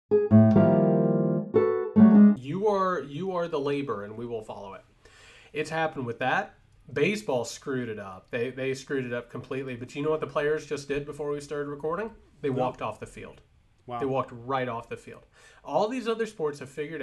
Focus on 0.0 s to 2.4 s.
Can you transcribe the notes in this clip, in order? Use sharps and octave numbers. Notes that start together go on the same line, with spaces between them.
G#4
A2
D#3 F3 G3 A#3 E4 G4
F#4 A4 B4
F#3 G3 A3
G#3 D4